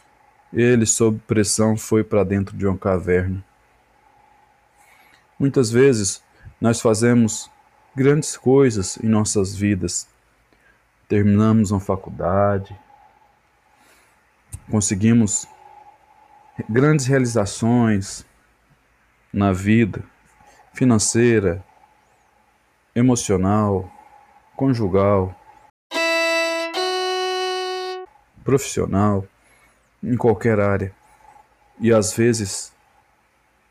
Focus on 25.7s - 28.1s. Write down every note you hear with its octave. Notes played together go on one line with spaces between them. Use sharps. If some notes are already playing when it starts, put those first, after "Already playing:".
E4 E5
F#4